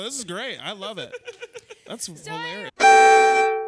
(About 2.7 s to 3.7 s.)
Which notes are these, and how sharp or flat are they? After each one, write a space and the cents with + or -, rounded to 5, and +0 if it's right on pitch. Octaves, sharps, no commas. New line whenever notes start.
F#4 +40 A4 +0 G5 +0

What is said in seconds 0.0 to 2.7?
This is great. I love it. That's So hilarious.